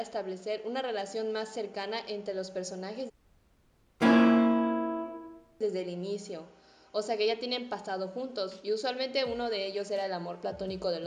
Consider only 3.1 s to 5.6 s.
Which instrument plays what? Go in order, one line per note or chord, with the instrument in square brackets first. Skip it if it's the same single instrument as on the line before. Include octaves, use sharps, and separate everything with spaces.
[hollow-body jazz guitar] A#3 C4 C#4 E4 F4